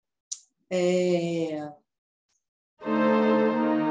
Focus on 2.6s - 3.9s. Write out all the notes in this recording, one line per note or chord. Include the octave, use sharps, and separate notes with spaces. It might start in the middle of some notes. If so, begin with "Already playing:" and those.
D3 A3 D#4 A4 C5
D#3 A#3 D#4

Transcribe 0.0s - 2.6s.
é,